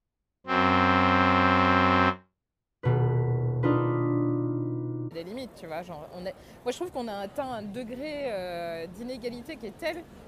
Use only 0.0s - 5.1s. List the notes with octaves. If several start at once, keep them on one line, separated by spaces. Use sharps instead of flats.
F#2 C4
D#1 B2 B4
D4 D#4 F4 B4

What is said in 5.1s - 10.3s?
a des limites, tu vois. Genre, on est... Moi, je trouve qu'on a atteint un degré euh, d'inégalité qui est tel